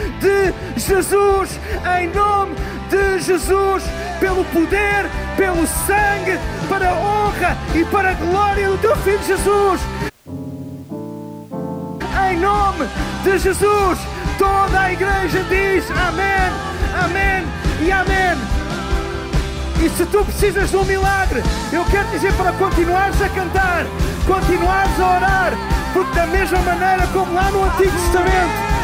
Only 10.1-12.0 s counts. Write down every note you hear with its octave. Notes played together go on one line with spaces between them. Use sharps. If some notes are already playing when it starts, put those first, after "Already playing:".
G1 F2 C#3
A2 E3 A3 D4
F#2 D3 F3 A3 C4